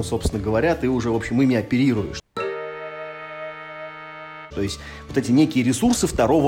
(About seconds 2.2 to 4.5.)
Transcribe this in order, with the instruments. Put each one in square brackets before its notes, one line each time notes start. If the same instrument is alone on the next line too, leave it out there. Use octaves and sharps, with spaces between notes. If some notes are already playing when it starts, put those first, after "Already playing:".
[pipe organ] D#3 A4 [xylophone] G4 C#5 E6 [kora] A#4 [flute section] D#5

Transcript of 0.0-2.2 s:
собственно говоря, ты уже, в общем, ими оперируешь.